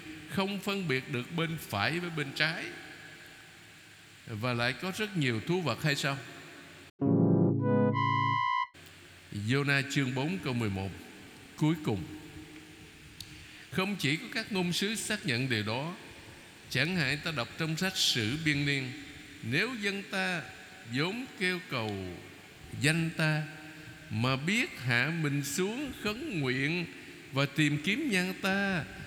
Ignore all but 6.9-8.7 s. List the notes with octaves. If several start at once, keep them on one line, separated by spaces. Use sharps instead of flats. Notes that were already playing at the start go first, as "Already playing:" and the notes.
A2 C#3 E3 F3 G3
G#3 B3 B4
B5 C6